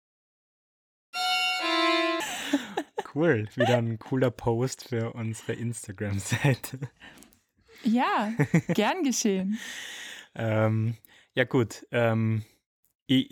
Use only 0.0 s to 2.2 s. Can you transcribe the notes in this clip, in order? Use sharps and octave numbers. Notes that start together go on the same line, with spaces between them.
F#5 F6
E4 F4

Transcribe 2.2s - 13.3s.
cool. Wieder ein cooler Post für unsere Instagram-Seite. Ja, gern geschehen. Ähm, ja, gut. Ähm, ich,